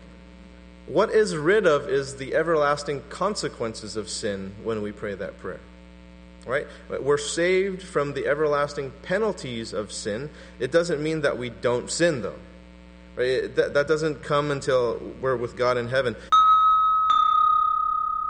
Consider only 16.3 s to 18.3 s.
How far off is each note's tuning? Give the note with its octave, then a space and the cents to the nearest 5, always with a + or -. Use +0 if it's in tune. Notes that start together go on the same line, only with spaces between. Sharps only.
D#6 +45
D#6 +0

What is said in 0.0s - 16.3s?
What is rid of is the everlasting consequences of sin when we pray that prayer. Right? We're saved from the everlasting penalties of sin. It doesn't mean that we don't sin, though. Right? That, that doesn't come until we're with God in heaven.